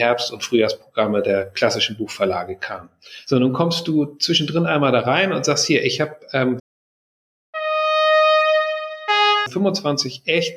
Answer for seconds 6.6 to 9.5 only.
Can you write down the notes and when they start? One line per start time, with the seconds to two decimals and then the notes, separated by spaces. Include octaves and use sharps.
7.56 D#5
9.08 G#4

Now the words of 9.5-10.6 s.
25 echt